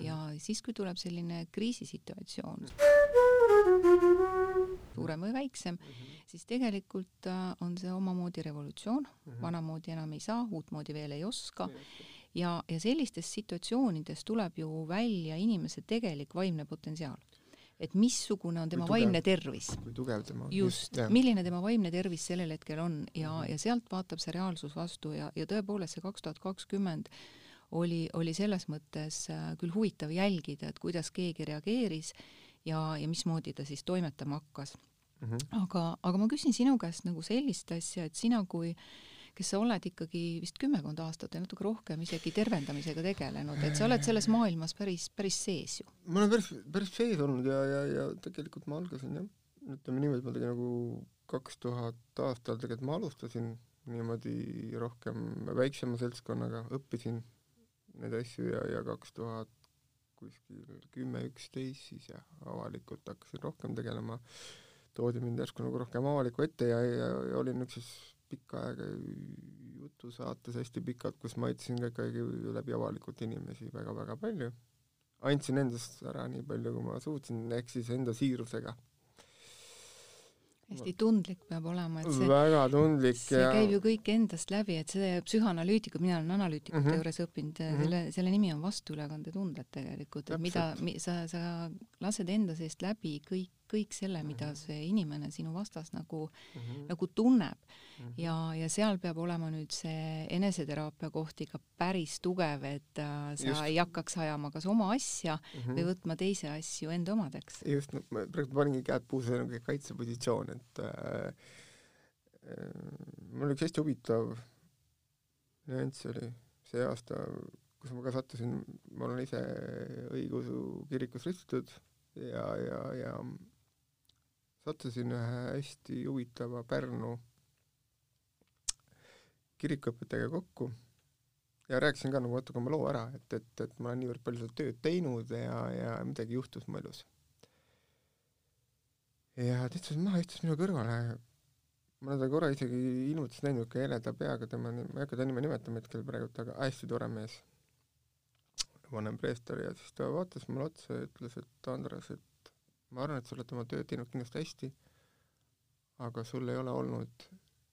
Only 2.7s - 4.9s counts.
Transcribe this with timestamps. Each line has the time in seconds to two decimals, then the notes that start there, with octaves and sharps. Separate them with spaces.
2.80 D5
3.14 B4
3.40 A#4
3.48 G#4
3.65 F#4
3.82 F4
4.00 F4
4.17 F#4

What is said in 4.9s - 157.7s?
suurem või väiksem mm, -hmm. siis tegelikult äh, on see omamoodi revolutsioon mm, -hmm. vanamoodi enam ei saa, uutmoodi veel ei oska mm -hmm ja, ja sellistest situatsioonidest tuleb ju välja inimese tegelik vaimne potentsiaal. Et missugune on tema tugev, vaimne tervis. kui tugev tema on. just, milline tema vaimne tervis sellel hetkel on ja mm, -hmm. ja sealt vaatab see reaalsus vastu ja, ja tõepoolest see kaks tuhat kakskümmend oli, oli selles mõttes äh, küll huvitav jälgida, et kuidas keegi reageeris ja, ja mismoodi ta siis toimetama hakkas mm. -hmm. aga, aga ma küsin sinu käest nagu sellist asja, et sina kui kes sa oled ikkagi vist kümmekond aastat ja natuke rohkem isegi tervendamisega tegelenud, et sa oled selles maailmas päris, päris sees ju. ma olen päris, päris sees olnud ja, ja, ja tegelikult ma algasin jah, ütleme niimoodi, ma tegin nagu kaks tuhat aastal tegelikult ma alustasin niimoodi rohkem väiksema seltskonnaga, õppisin neid asju ja, ja kaks tuhat kuskil kümme, üksteist siis jah, avalikult hakkasin rohkem tegelema, toodi mind järsku nagu rohkem avaliku ette ja, ja, ja olin niisuguses pikka aega jutusaates hästi pikalt, kus ma aitasin ka ikkagi läbi avalikult inimesi väga-väga palju. andsin endast ära nii palju, kui ma suutsin, ehk siis enda siirusega. hästi tundlik peab olema, et see väga tundlik see ja käib ju kõik endast läbi, et see psühhanalüütikud, mina olen analüütikute mm -hmm. juures õppinud mm, -hmm. selle, selle nimi on vastuülekandetunded tegelikult, et mida, sa, sa lased enda seest läbi kõik kõik selle, mida mhm. see inimene sinu vastas nagu mm, -hmm. nagu tunneb mm. -hmm. ja, ja seal peab olema nüüd see eneseteraapia koht ikka päris tugev, et äh, sa just. ei hakkaks ajama kas oma asja mm -hmm. või võtma teise asju enda omadeks. just, no ma praegu paningi käed puusse nagu kaitsepositsioon, et äh, äh, mul üks hästi huvitav nüanss oli see aasta, kus ma ka sattusin, ma olen ise õigeusu kirikus ristitud ja, ja, ja sattusin ühe hästi huvitava Pärnu kirikuõpetajaga kokku ja rääkisin ka nagu natuke oma loo ära, et, et, et ma olen niivõrd palju seda tööd teinud ja, ja midagi juhtus mu elus. ja ta istus maha, istus minu kõrvale, ma olen teda korra isegi ilmutas näinud, niisugune heleda peaga, tema, ma ei hakka ta nime nimetama hetkel praegu, aga hästi tore mees, vanem preester ja siis ta vaatas mulle otsa ja ütles, et Andres, et ma arvan, et sa oled oma tööd teinud kindlasti hästi, aga sul ei ole olnud